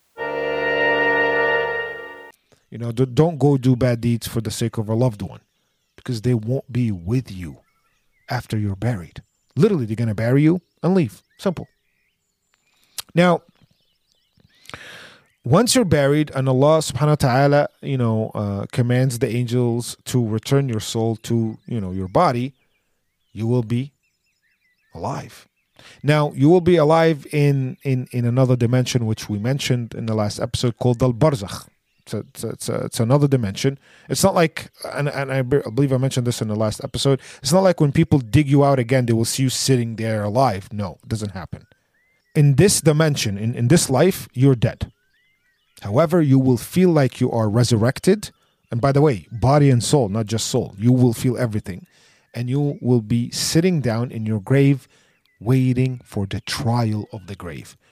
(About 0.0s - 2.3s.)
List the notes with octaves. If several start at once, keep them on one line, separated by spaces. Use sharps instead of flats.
D2 G2 D4 A#4 A#5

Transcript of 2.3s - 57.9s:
You know, don't go do bad deeds for the sake of a loved one because they won't be with you after you're buried. Literally, they're going to bury you and leave. Simple. Now, once you're buried and Allah subhanahu wa ta'ala, you know, uh, commands the angels to return your soul to, you know, your body, you will be alive. Now, you will be alive in, in, in another dimension, which we mentioned in the last episode called Al Barzakh. It's, a, it's, a, it's, another dimension. It's not like, and, and I believe I mentioned this in the last episode, it's not like when people dig you out again, they will see you sitting there alive. No, it doesn't happen. In this dimension, in, in this life, you're dead. However, you will feel like you are resurrected. And by the way, body and soul, not just soul. You will feel everything. And you will be sitting down in your grave waiting for the trial of the grave,